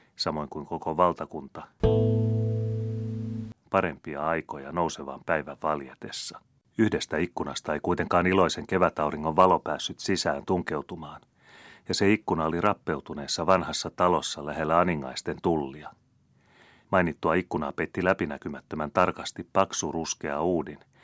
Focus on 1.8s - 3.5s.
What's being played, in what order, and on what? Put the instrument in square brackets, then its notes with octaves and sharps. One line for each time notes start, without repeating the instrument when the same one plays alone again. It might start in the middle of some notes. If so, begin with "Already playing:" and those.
[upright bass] A2 [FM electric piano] A3 B3